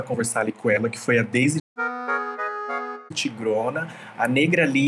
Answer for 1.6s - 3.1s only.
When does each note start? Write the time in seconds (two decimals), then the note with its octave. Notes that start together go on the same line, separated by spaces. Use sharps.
1.78 B3 A#4
2.07 G#4 A#4 C#5
2.38 G#4 B4 D#5
2.68 B3 C#5 F5